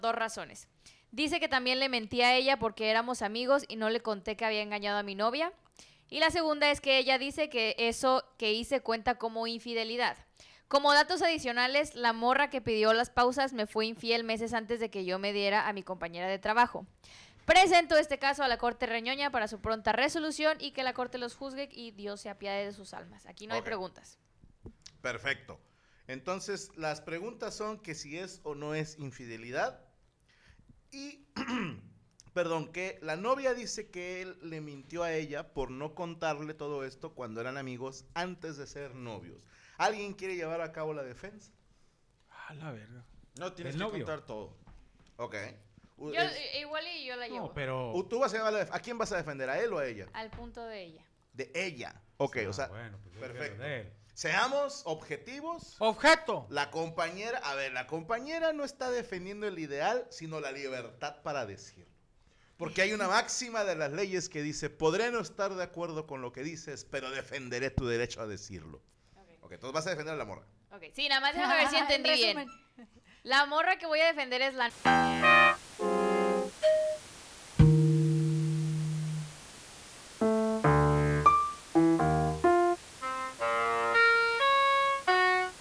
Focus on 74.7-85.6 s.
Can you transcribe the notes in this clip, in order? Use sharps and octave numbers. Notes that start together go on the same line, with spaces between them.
E2 G5 G6
F4 D5 D#5
F#3 G3 C4 F4 G#4 C5
D#5
D#3 E4
A3
D2
D6
E3
D#2
F4
C4
A#2
A#4
C#5
F#4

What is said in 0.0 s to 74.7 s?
dos razones. Dice que también le mentí a ella porque éramos amigos y no le conté que había engañado a mi novia. Y la segunda es que ella dice que eso que hice cuenta como infidelidad. Como datos adicionales, la morra que pidió las pausas me fue infiel meses antes de que yo me diera a mi compañera de trabajo. Presento este caso a la Corte Reñoña para su pronta resolución y que la Corte los juzgue y Dios se apiade de sus almas. Aquí no hay preguntas. Perfecto. Entonces, las preguntas son que si es o no es infidelidad. Y, perdón, que la novia dice que él le mintió a ella por no contarle todo esto cuando eran amigos antes de ser novios. ¿Alguien quiere llevar a cabo la defensa? A la verga. No, tienes ¿Del que novio? contar todo. Ok. Yo, es- igual y yo la llevo. No, pero. u- ¿Tú vas a, llevar la def- ¿A quién vas a defender? ¿A él o a ella? Al punto de ella. De ella. Ok, Ah, o sea, bueno, pues perfecto. quiero de él. Seamos objetivos. ¡Objeto! La compañera, a ver, la compañera no está defendiendo el ideal, sino la libertad para decirlo. Porque hay una máxima de las leyes que dice, podré no estar de acuerdo con lo que dices, pero defenderé tu derecho a decirlo. Ok. Ok, entonces vas a defender a la morra. Ok, sí, nada más déjame ver si entendí En bien. La morra que voy a defender es la